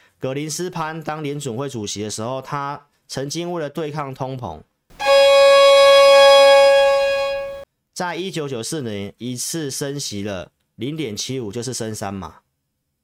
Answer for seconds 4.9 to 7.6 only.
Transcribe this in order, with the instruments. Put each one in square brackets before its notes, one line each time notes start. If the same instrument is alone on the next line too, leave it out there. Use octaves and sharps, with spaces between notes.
[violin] C#5 G#5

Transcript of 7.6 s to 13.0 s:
在一九九四年一次升息了零点七五，就是升三码，